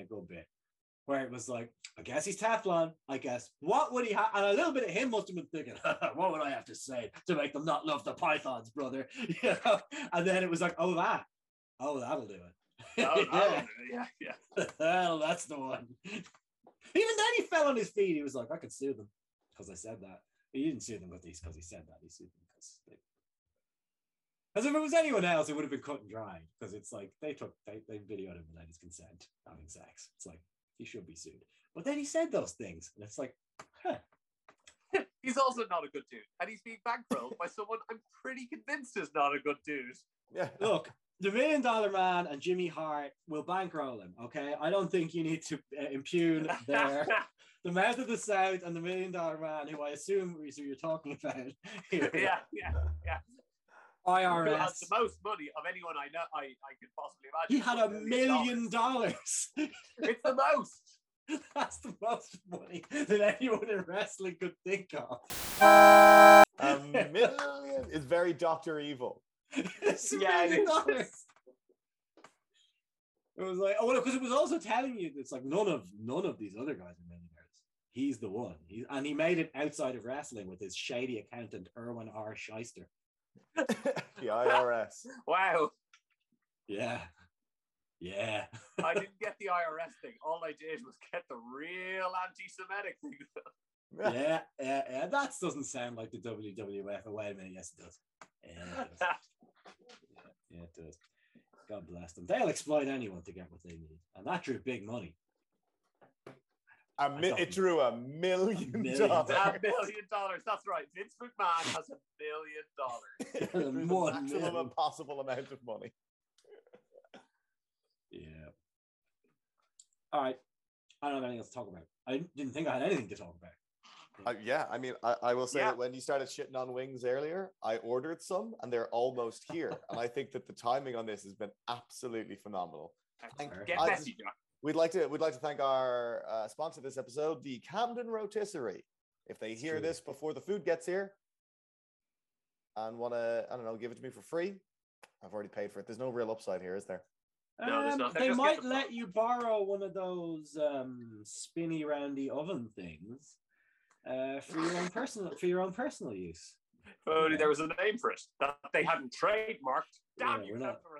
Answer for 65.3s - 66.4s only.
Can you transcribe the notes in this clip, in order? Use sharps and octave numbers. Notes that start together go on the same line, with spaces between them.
G#3 E4 G5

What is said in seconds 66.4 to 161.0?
A million is very Doctor Evil. it's a Yeah, it million dollars. It was like, oh, well, because it was also telling you it's like none of none of these other guys are millionaires. He's the one. He, and he made it outside of wrestling with his shady accountant Irwin R. Schyster. the IRS. Wow. Yeah. Yeah. I didn't get the IRS thing. All I did was get the real anti-Semitic thing. yeah, yeah, yeah. That doesn't sound like the WWF. Oh, wait a minute. Yes, it does. Yeah, it does. yeah, yeah, it does. God bless them. They'll exploit anyone to get what they need. And that drew big money. A mi- it drew a million Million dollars. a million dollars. That's right. Vince McMahon has a million dollars. It drew the maximum million. possible amount of money. Yeah. All right. I don't have anything else to talk about. I didn't think I had anything to talk about. Uh, yeah, I mean, I, I will say Yeah. that when you started shitting on wings earlier, I ordered some and they're almost here. and I think that the timing on this has been absolutely phenomenal. Fair. Get I- messy, Jack. We'd like to we'd like to thank our uh, sponsor this episode, the Camden Rotisserie. If they hear true. this before the food gets here and want to, I don't know, give it to me for free, I've already paid for it. There's no real upside here, is there? No, there's Um, not. They They just might the let you borrow one of those um, spinny roundy oven things uh, for your own personal for your own personal use. If only there was a name for it that they hadn't trademarked. Damn Yeah,